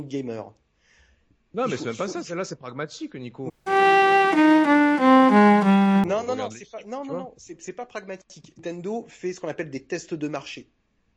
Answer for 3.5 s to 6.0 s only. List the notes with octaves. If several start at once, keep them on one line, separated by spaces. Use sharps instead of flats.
G4
D#4
D4
C4
G#3
G3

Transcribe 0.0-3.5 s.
de gamer. Non, mais c'est même pas ça. Là, c'est pragmatique, Nico.